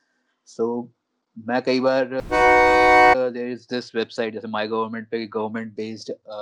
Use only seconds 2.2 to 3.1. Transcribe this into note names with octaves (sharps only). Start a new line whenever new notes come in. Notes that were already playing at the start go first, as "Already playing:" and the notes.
D#4 F#4 B4 F#5